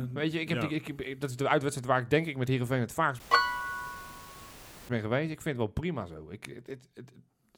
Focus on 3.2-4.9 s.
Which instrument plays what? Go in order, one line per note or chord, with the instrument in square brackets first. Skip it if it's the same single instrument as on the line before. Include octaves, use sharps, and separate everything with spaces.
[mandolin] B5 C#6 D6 F#6